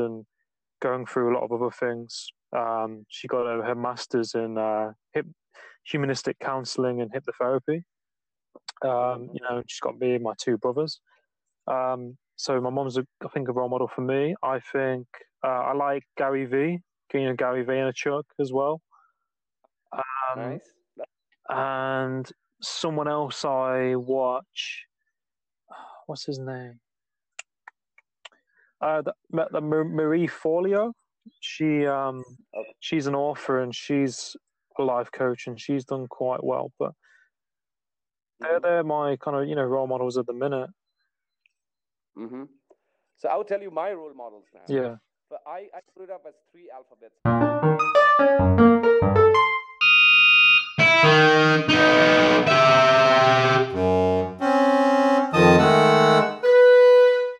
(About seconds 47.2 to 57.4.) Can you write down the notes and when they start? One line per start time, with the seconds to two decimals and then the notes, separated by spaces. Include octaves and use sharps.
47.25 A#2
47.41 D4
47.62 D#3
47.79 D#6
47.95 D5
48.19 C#4
48.39 F#2
48.58 A#3
48.83 A#4
49.02 G2
49.16 A4
49.34 C6
49.81 D#6 F6
50.79 E4
51.03 D#3
51.69 B3 D#4
52.47 G4 E5
53.70 F#2
54.40 C4 C#4
55.33 F2 D#3 F3 D#5 A5 D#6
55.59 D#3 G#3 A3 F#5 E6
56.44 B4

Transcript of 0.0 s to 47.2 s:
and going through a lot of other things. Um, she got her, her masters in uh, hip, humanistic counselling and hypnotherapy. Um, you know, she's got me and my two brothers. Um, so my mom's, a, I think, a role model for me. I think uh, I like Gary V. You know, Gary Vaynerchuk as well. Um, nice. and someone else I watch. What's his name? Uh, the, the Marie Forleo. She um, she's an author and she's life coach and she's done quite well. But they're they're my kind of you know role models at the minute. hmm So I'll tell you my role models now. Yeah. But I, I put it up as three alphabets